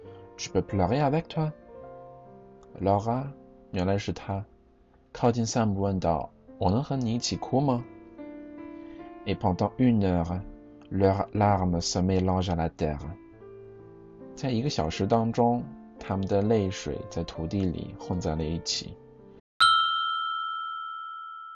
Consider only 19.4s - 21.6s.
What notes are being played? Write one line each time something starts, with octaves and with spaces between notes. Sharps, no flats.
E6 F6 G7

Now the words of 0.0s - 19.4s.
Je peux pleurer avec toi? Laura，原来是他，靠近 Sam 问道：“我能和你一起哭吗？” Et pendant une heure. leurs larmes se mélangent à la terre。在一个小时当中，他们的泪水在土地里混在了一起。